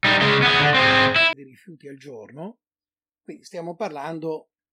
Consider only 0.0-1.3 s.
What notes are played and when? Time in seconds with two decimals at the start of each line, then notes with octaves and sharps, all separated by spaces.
0.05 G3 D#4
0.21 C#3 G#3
0.42 B3 G#4
0.59 D3
0.74 C4 G#4
1.16 E4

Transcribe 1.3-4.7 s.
di rifiuti al giorno, quindi stiamo parlando